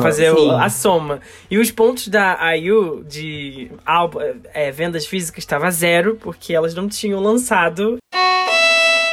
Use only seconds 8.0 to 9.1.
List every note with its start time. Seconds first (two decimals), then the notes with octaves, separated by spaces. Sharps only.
8.14 F#4
8.50 E5